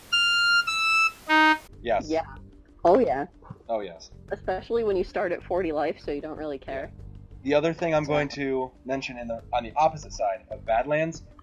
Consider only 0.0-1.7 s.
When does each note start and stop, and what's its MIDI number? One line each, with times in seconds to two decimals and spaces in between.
0.12 0.60 89
0.67 1.07 88
1.29 1.52 63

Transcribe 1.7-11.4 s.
Yes. Yeah. Oh yeah. Oh yes. Especially when you start at 40 life, so you don't really care. The other thing I'm going to mention in the on the opposite side of Badlands,